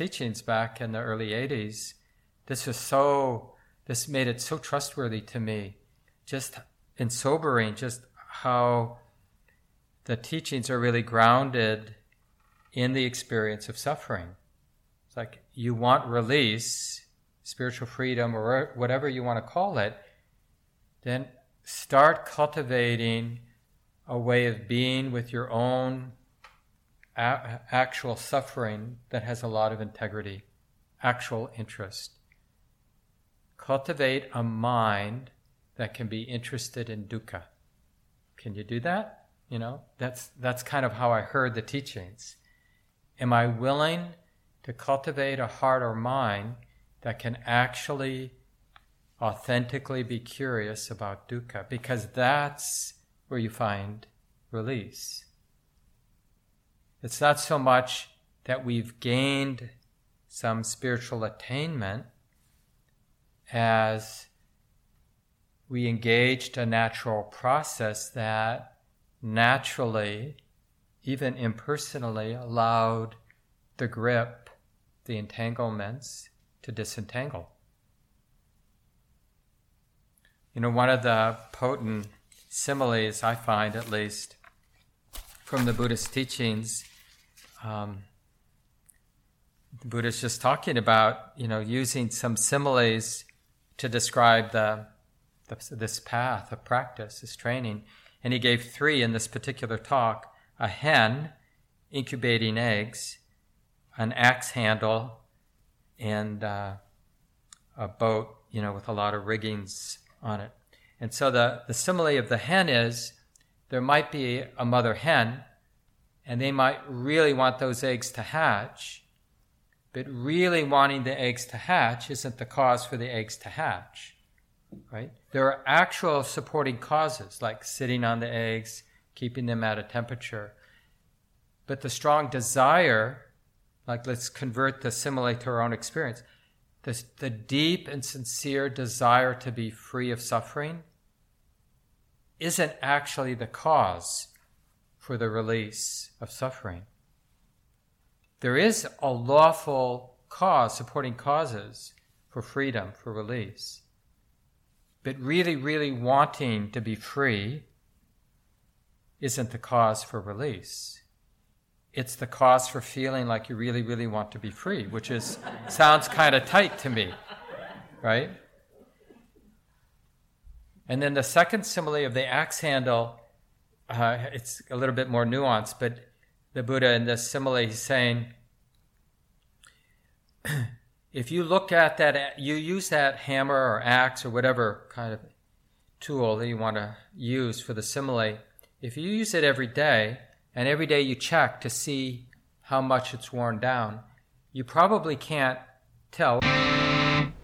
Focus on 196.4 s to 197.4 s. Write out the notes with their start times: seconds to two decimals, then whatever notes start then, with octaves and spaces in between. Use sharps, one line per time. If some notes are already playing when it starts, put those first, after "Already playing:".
196.43 D3 C4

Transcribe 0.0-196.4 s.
teachings back in the early 80s, this was so, this made it so trustworthy to me. Just in sobering, just how the teachings are really grounded in the experience of suffering. Like you want release, spiritual freedom, or whatever you want to call it, then start cultivating a way of being with your own a- actual suffering that has a lot of integrity, actual interest. Cultivate a mind that can be interested in dukkha. Can you do that? You know, that's, that's kind of how I heard the teachings. Am I willing to cultivate a heart or mind that can actually authentically be curious about dukkha? Because that's where you find release. It's not so much that we've gained some spiritual attainment as we engaged a natural process that naturally, even impersonally, allowed the grip, the entanglements to disentangle. You know, one of the potent similes I find, at least, from the Buddhist teachings um, the Buddha's just talking about, you know, using some similes to describe the, the, this path of practice, this training. And he gave three in this particular talk: a hen incubating eggs, an axe handle, and uh, a boat, you know, with a lot of riggings on it. And so the, the simile of the hen is there might be a mother hen and they might really want those eggs to hatch, but really wanting the eggs to hatch isn't the cause for the eggs to hatch, right? There are actual supporting causes, like sitting on the eggs, keeping them at a temperature. But the strong desire, like let's convert the simile to our own experience, the deep and sincere desire to be free of suffering isn't actually the cause for the release of suffering. There is a lawful cause, supporting causes for freedom, for release. But really, really wanting to be free isn't the cause for release. It's the cause for feeling like you really, really want to be free, which is, sounds kind of tight to me, right? And then the second simile of the axe handle uh, it's a little bit more nuanced, but the Buddha in this simile, he's saying, if you look at that, you use that hammer or axe or whatever kind of tool that you want to use for the simile, if you use it every day, and every day you check to see how much it's worn down, you probably can't tell,